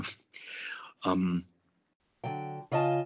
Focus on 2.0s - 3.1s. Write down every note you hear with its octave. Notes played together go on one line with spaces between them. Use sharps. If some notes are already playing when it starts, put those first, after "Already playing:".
D3 F#3 G5
C#3 F4 D#5 G#5 A5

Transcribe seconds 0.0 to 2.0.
Ne? Ähm,